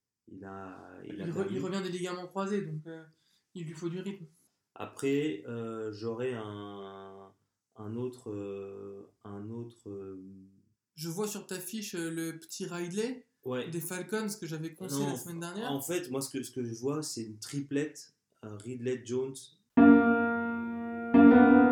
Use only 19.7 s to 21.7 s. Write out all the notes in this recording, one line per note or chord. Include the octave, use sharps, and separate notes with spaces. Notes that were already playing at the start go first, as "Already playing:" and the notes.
A#3
A#3
B3
B3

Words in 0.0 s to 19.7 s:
Il, a, il, il revient des ligaments croisés, donc il lui faut du rythme. Après, euh, j'aurais un, un, autre. Euh, un autre euh, Je vois sur ta fiche le petit Ridley des Falcons que j'avais conseillé la semaine dernière. En fait, moi, ce que, ce que je vois, c'est une triplette Ridley, Jones